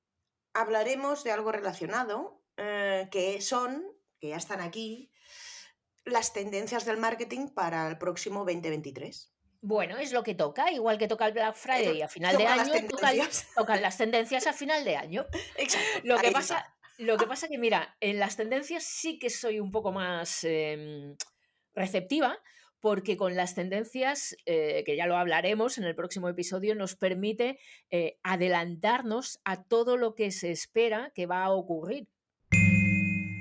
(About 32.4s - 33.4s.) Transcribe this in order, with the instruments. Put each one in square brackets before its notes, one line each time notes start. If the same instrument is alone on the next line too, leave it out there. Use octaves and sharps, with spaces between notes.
[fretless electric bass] G#2 F3 G3 [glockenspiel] C7 D#7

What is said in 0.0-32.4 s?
hablaremos de algo relacionado eh, que son, que ya están aquí, las tendencias del marketing para el próximo 2023. Bueno, es lo que toca, igual que toca el Black Friday a final de año, tocan, las tendencias a final de año. Exacto. Lo que, pasa, lo que pasa que, mira, en las tendencias sí que soy un poco más em, receptiva, porque con las tendencias, eh, que ya lo hablaremos en el próximo episodio, nos permite eh, adelantarnos a todo lo que se espera que va a ocurrir